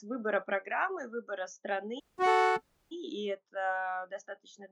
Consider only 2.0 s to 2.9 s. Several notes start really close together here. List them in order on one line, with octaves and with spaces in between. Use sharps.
F#4 F#5 A4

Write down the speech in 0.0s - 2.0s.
выбора программы, выбора страны,